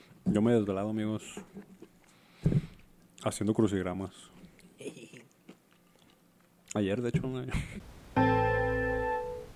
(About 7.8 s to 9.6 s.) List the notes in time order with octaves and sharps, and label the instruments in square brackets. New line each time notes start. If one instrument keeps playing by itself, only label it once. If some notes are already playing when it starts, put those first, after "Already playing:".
[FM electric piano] A1 G5 [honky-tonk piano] C4 [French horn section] A4 B4 [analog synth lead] A5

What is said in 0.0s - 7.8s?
Yo me he desvelado, amigos, haciendo crucigramas. Ayer, de hecho,